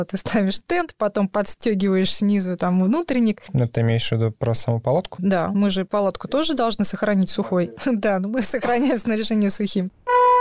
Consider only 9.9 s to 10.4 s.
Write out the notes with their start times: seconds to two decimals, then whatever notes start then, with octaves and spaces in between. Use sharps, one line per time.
10.08 B4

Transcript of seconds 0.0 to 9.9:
ты ставишь тент, потом подстегиваешь снизу там внутренник. Ну, ты имеешь в виду про саму палатку? Да, мы же палатку тоже должны сохранить сухой. Да, но мы сохраняем снаряжение сухим.